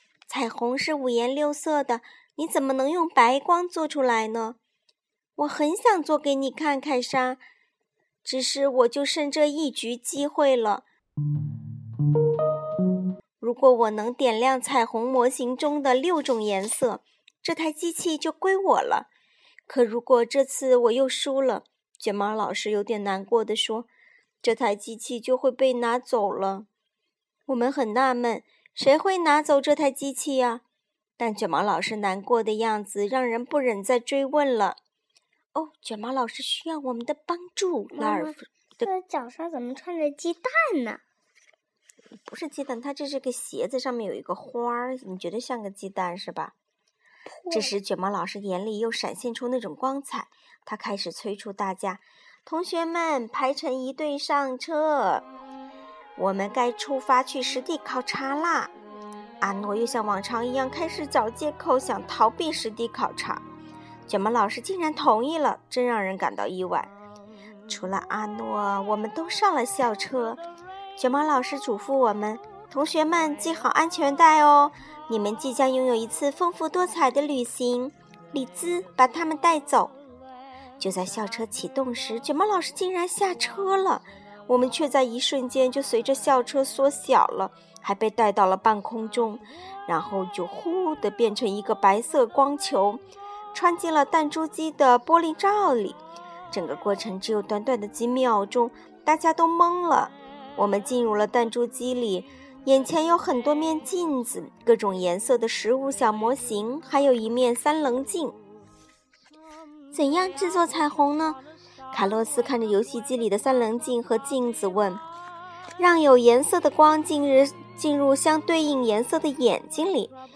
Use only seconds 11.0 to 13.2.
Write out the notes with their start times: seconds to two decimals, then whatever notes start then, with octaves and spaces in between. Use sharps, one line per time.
11.17 D3
11.36 A2
11.99 D3
12.15 A#4
12.39 D#5
12.79 F#3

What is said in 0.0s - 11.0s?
：“彩虹是五颜六色的，你怎么能用白光做出来呢？”我很想做给你看，凯莎，只是我就剩这一局机会了。